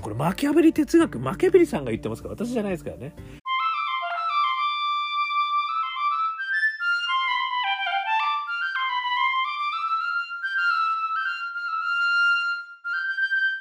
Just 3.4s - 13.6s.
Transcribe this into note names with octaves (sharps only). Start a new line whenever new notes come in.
C6
E6
D6
C6
F5
F6
E6
D6
C6
D6
E6
C6
D6
E6
G6
A6
F6
C6
B5
C6
B5
G5
G5
F5
G5
A5
D6
F6
G6
C6
B5
B5
C6
C6
D6
D6
E6
E6
F6
F6
G6
F6
E6
E6
G6
F6
F6
E6
F6
F6
G6
G6
G6
G6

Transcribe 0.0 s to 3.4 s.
これマキャベリ哲学、マキャベリさんが言ってますから、私じゃないですからね。